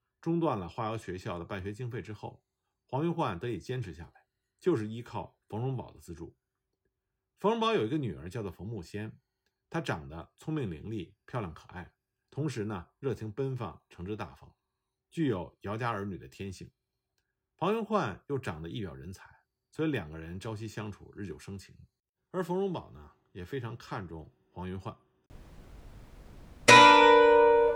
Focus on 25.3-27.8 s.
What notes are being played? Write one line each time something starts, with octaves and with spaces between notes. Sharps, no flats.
D4 A#4 B4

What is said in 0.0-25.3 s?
中断了化窑学校的办学经费之后，黄云焕得以坚持下来，就是依靠冯荣宝的资助。冯荣宝有一个女儿叫做冯木仙，她长得聪明伶俐、漂亮可爱，同时呢热情奔放、诚挚大方，具有姚家儿女的天性。黄云焕又长得一表人才，所以两个人朝夕相处，日久生情。而冯荣宝呢也非常看重黄云焕，